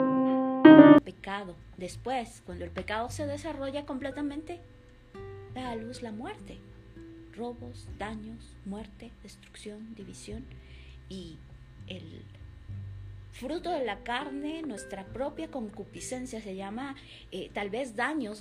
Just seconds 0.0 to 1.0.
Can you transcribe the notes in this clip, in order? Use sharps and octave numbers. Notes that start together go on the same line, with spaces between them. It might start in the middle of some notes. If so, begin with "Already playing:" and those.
Already playing: C4
D#4
D4